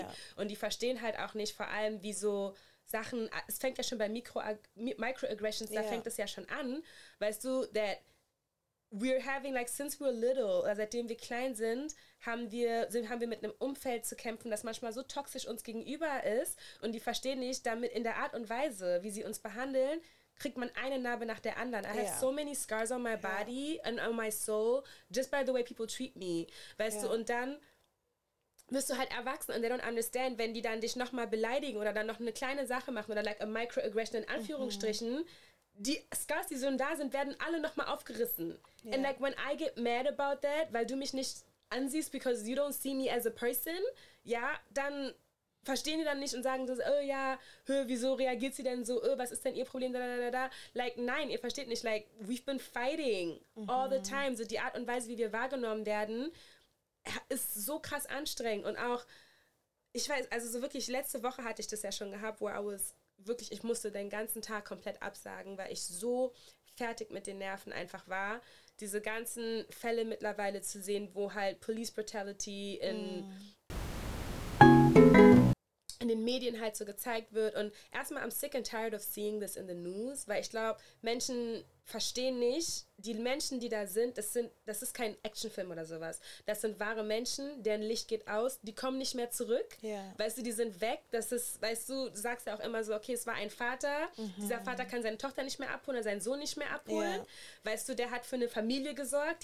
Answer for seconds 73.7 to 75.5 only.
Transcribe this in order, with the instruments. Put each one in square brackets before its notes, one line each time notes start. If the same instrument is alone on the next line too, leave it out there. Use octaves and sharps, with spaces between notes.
[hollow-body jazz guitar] C#3 G#5 [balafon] B3 E4 F#4
[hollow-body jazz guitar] E3 C4 A4 [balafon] B3 G#4 C5
[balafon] G3 D4 [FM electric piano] B3 [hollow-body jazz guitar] G#4 B5
[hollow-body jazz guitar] B1 A#2